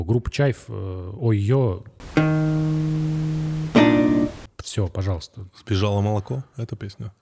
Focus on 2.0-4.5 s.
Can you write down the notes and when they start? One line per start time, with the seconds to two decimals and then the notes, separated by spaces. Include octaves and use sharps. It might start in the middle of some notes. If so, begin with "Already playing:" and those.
2.17 D#3
3.75 C2 A#2 D4 D#4 D5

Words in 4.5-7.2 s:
все, пожалуйста. Сбежало молоко? Это песня?